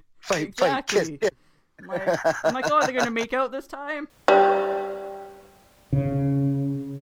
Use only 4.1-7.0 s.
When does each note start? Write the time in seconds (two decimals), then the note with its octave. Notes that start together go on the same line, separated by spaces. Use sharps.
4.28 G3
5.93 C#3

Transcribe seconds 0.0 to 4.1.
fight, Exactly. fight, kiss. kiss. I'm like, I'm like, oh, they're gonna make out this time?